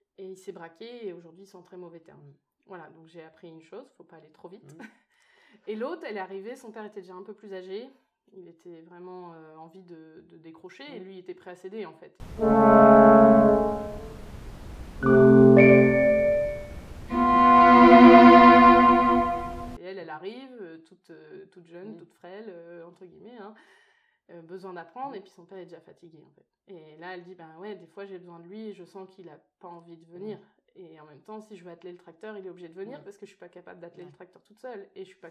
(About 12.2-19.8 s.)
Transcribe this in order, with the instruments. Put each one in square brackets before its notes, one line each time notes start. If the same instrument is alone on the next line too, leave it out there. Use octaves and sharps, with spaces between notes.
[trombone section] C#3 G#3 A3
[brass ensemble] C3 A3 [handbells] D6 F#6
[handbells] D5 C#7 D7
[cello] B3 F4